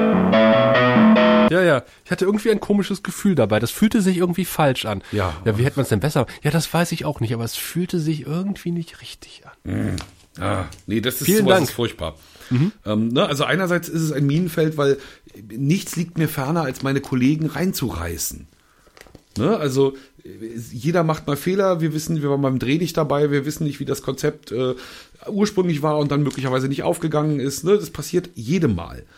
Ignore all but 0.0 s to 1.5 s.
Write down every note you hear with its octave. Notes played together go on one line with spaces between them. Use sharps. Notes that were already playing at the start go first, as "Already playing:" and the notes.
Already playing: A3 B4 D#5
F#2
A3 C#5 E5
B2
B2 B4 D#5
A3
A3 B4 D#5